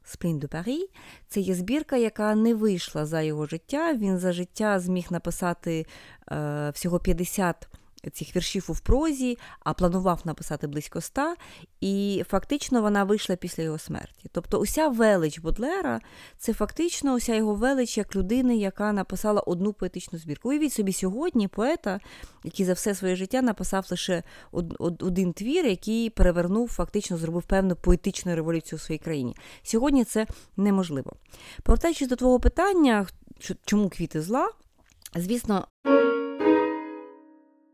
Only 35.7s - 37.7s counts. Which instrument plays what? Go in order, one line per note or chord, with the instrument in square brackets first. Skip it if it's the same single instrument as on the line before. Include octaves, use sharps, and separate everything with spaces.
[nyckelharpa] C#4 [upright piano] A#4 C#5
[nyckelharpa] D#4 [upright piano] G#4 B4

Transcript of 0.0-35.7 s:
сплін до Парі, це є збірка, яка не вийшла за його життя. Він за життя зміг написати е, всього 50 цих віршів у прозі, а планував написати близько ста, і фактично вона вийшла після його смерті. Тобто, уся велич Бодлера це фактично уся його велич як людини, яка написала одну поетичну збірку. Уявіть собі сьогодні поета, який за все своє життя написав лише один твір, який перевернув, фактично зробив певну поетичну революцію у своїй країні. Сьогодні це неможливо. Повертаючись до твого питання, чому квіти зла? Звісно,